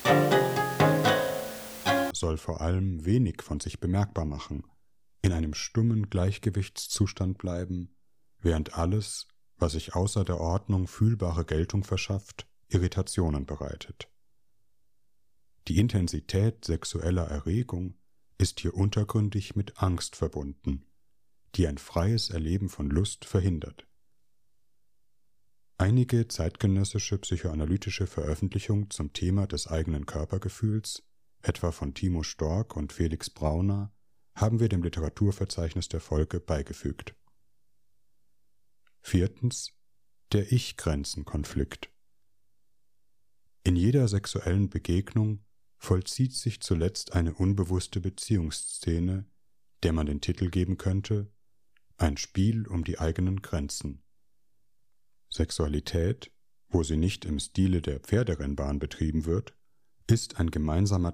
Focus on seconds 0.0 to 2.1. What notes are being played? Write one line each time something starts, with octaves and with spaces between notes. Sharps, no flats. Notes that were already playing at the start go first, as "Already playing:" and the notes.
D3 F3 G3 A4 A#4 D5
C3 G#4 B4 D#5
G#4
D#3 G#3 C4 C#4
A3 B3 C4 C#5 D#5 F#5
C#4 F4 G5 G#5